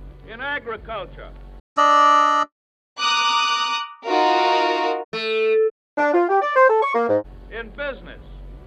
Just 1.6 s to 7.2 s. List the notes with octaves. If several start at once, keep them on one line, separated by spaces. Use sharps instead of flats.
D4 D5 D#5 E6
A#5 D6 D#6 F#6
D#4 F4 F#4 A#4
A3
D4
F4
G4
D5
C5
A4
C#6
A#3
G#2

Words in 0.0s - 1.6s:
in agriculture,